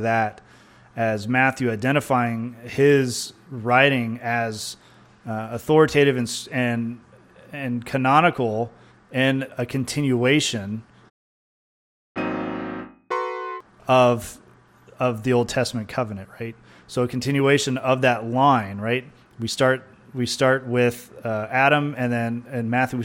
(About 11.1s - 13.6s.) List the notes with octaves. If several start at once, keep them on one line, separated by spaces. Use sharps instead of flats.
A1 F#3 A#3 C4 D#4 D#7
F#4 A4 B4 A#5 C6 C#6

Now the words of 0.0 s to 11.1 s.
that as Matthew identifying his writing as uh, authoritative and, and and canonical and a continuation